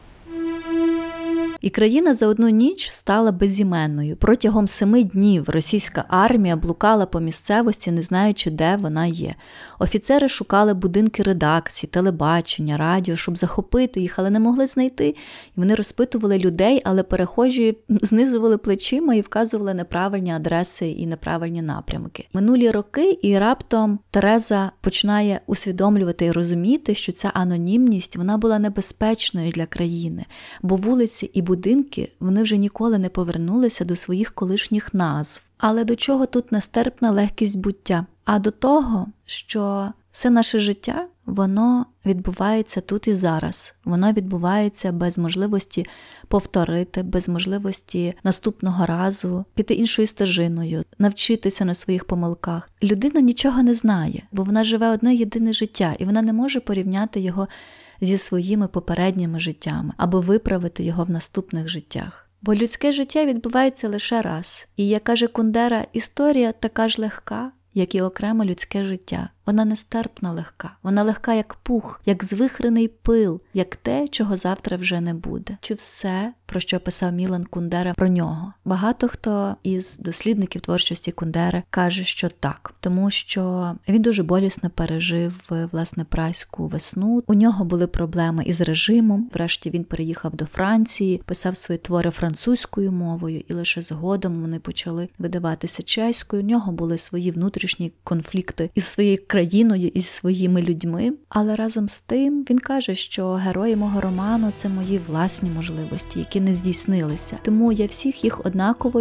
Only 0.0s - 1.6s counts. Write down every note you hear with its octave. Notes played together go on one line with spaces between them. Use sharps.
E4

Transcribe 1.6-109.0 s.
І країна за одну ніч стала безіменною. Протягом семи днів російська армія блукала по місцевості, не знаючи, де вона є. Офіцери шукали будинки редакції, телебачення, радіо, щоб захопити їх, але не могли знайти. І вони розпитували людей, але перехожі знизували плечима і вказували неправильні адреси і неправильні напрямки. Минулі роки і раптом Тереза починає усвідомлювати і розуміти, що ця анонімність вона була небезпечною для для країни, бо вулиці і будинки вони вже ніколи не повернулися до своїх колишніх назв. Але до чого тут нестерпна легкість буття? А до того, що все наше життя воно відбувається тут і зараз. Воно відбувається без можливості повторити, без можливості наступного разу піти іншою стежиною, навчитися на своїх помилках. Людина нічого не знає, бо вона живе одне єдине життя, і вона не може порівняти його зі своїми попередніми життями, аби виправити його в наступних життях. Бо людське життя відбувається лише раз, і як каже Кундера, історія така ж легка, як і окреме людське життя. Вона нестерпно легка, вона легка, як пух, як звихрений пил, як те, чого завтра вже не буде. Чи все, про що писав Мілан Кундера про нього? Багато хто із дослідників творчості Кундери каже, що так, тому що він дуже болісно пережив власне прайську весну. У нього були проблеми із режимом. Врешті він переїхав до Франції, писав свої твори французькою мовою, і лише згодом вони почали видаватися чеською. У нього були свої внутрішні конфлікти із своєю країною, із своїми людьми. Але разом з тим він каже, що герої мого роману це мої власні можливості, які не здійснилися. Тому я всіх їх однаково